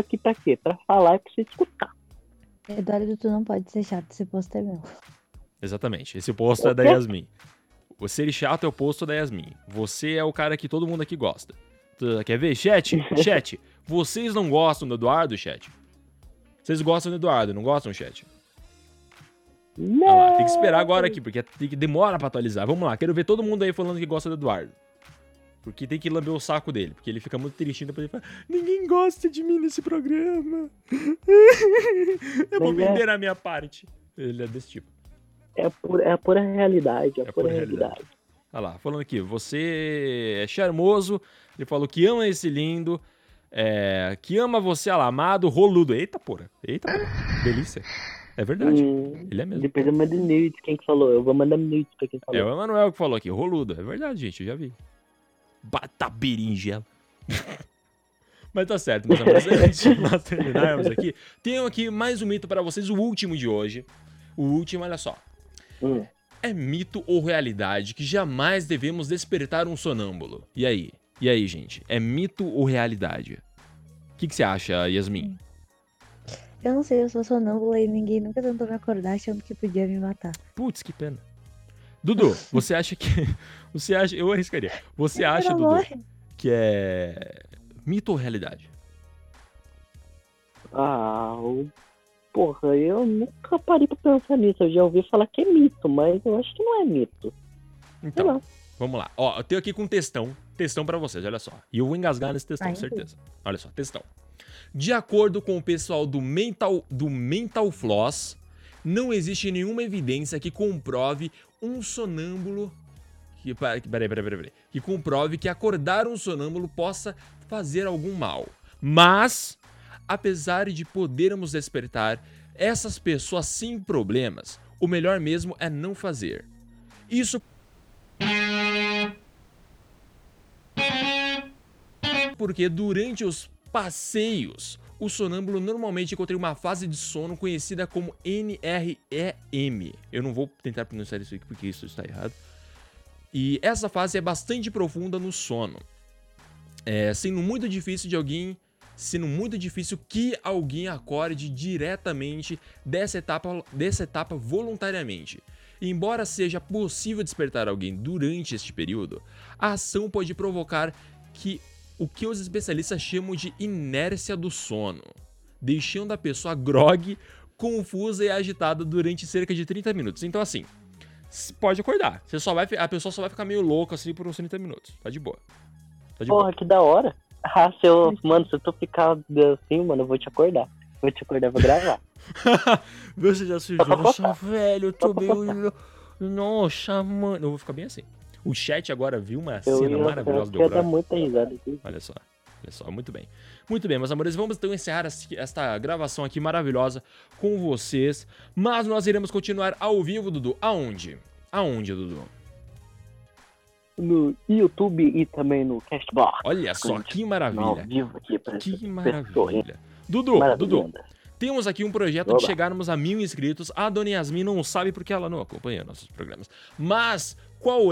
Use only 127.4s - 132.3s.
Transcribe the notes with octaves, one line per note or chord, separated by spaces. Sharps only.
G3
G#3
C#4
C4
C#4
D4
C#4